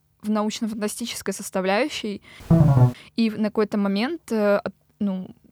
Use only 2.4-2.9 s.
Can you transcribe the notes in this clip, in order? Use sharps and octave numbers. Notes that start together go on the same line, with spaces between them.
E3
D3
C#3
B2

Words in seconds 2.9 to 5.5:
и на какой-то момент, э, ну,